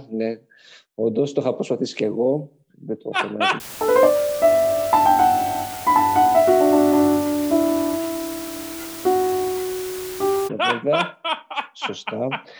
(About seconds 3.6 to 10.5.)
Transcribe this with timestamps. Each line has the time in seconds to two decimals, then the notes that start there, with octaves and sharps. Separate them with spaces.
3.81 A4
3.88 B4
3.96 C5
4.03 D5
4.42 E5
4.93 A5
5.06 G5
5.19 F#5
5.87 B5
5.96 A5
6.16 F#5
6.35 E5
6.47 F#4
6.60 D4
6.72 D4
6.93 D4
7.51 E4
9.05 F#4
10.20 G4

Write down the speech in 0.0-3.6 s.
Ναι, όντως το είχα προσπαθήσει κι εγώ. Δεν το έχω